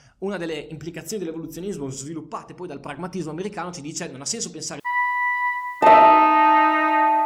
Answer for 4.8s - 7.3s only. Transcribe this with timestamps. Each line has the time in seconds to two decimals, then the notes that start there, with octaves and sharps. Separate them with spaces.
4.85 B5
5.82 D#4 E5 A5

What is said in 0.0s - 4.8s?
Una delle implicazioni dell'evoluzionismo sviluppate poi dal pragmatismo americano ci dice non ha senso pensare